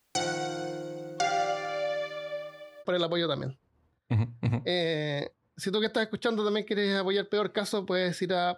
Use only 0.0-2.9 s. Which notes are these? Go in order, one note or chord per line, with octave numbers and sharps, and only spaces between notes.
D#3 F3 F#5
G4 D5 F5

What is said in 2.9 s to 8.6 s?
por el apoyo también. Eh, si tú que estás escuchando también quieres apoyar Peor Caso, puedes ir a